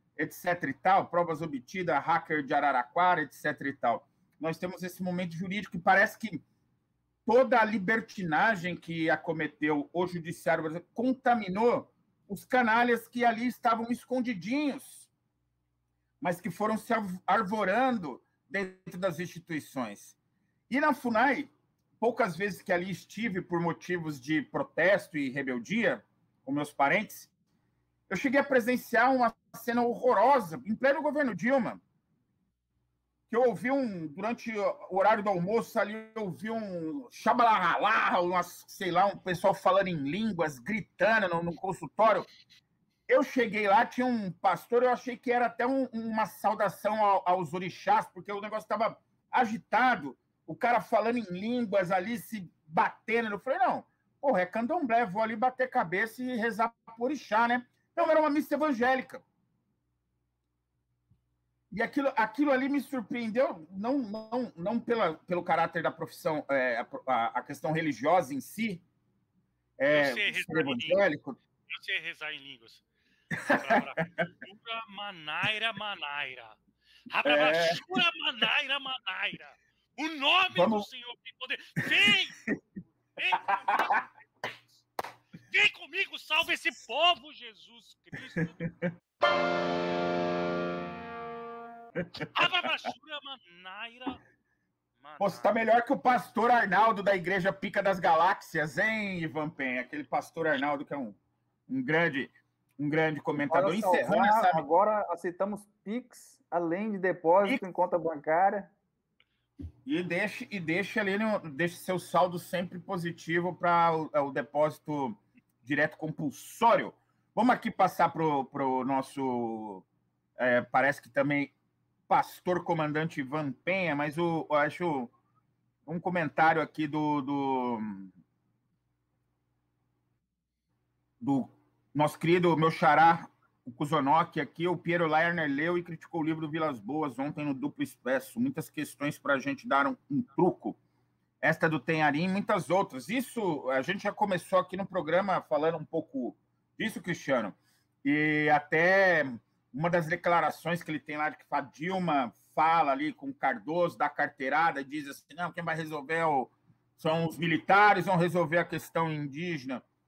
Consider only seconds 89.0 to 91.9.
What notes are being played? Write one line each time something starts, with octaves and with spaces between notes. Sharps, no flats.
F2 A#3 A4 D5 F5 C6